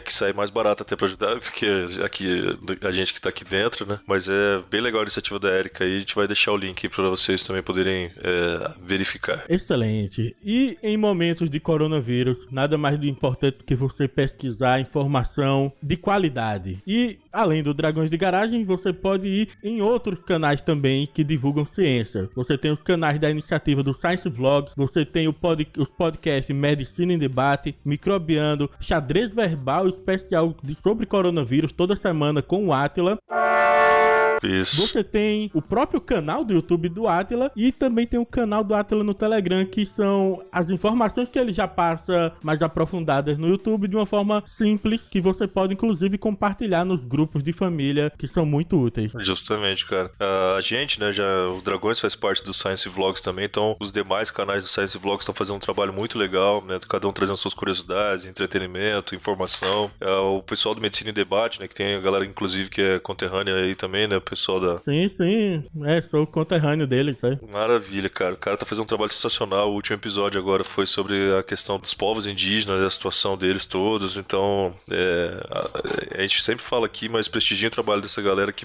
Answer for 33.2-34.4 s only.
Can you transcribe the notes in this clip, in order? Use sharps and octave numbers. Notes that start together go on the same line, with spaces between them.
A3 F4 F#4 A4 D5 F5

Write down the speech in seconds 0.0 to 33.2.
Que sai mais barato até pra ajudar do que aqui, a gente que tá aqui dentro, né? Mas é bem legal a iniciativa da Erika aí, a gente vai deixar o link aí pra vocês também poderem é, verificar. Excelente. E em momentos de coronavírus, nada mais de importante do que você pesquisar informação de qualidade. E além do Dragões de Garagem, você pode ir em outros canais também que divulgam ciência. Você tem os canais da iniciativa do Science Vlogs, você tem o pod- os podcasts Medicina em Debate, Microbiando, Xadrez Verbal especial sobre coronavírus toda semana com o Atila.